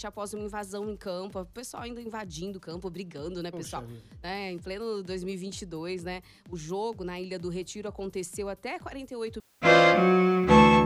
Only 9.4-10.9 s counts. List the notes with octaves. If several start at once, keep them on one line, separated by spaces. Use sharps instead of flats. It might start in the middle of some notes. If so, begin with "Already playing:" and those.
E3 C#4 F4 C5 D5 D#5
F#3
D2 E3 A5 C#6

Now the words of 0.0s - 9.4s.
após uma invasão em campo. O pessoal ainda invadindo o campo, brigando, né, pessoal? né, em pleno 2022, né? O jogo na Ilha do Retiro aconteceu até 48